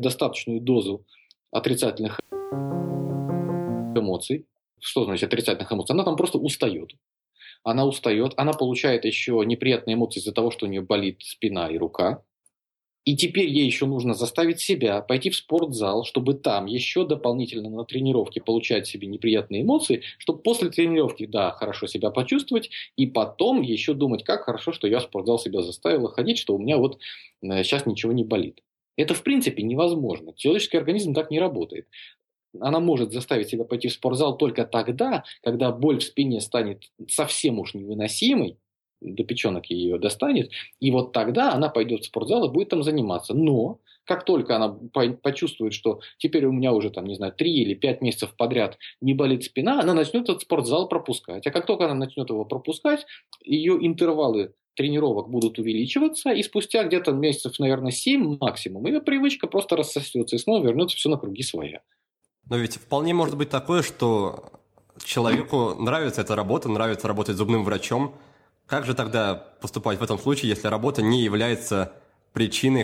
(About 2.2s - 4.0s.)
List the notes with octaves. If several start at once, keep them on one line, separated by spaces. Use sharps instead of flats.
G4
C#3
F3
C#3
C#3
F3
F3
A#2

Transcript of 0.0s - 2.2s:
достаточную дозу отрицательных